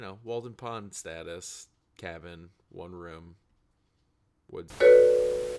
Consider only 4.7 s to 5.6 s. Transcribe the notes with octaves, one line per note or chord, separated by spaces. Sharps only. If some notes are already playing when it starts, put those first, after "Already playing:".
F#4 A4 B4 C#5 D5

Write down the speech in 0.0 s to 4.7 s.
know, Walden Pond status cabin, one room, wood